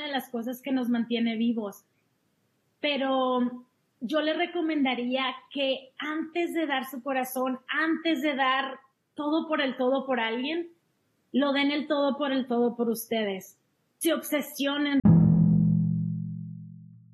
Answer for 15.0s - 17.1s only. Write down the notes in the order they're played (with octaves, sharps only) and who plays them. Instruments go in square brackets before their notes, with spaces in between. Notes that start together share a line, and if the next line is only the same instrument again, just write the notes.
[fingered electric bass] A#2 D#3 E3 G#3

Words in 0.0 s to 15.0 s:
de las cosas que nos mantiene vivos. Pero yo le recomendaría que antes de dar su corazón, antes de dar todo por el todo por alguien, lo den el todo por el todo por ustedes. Se obsesionen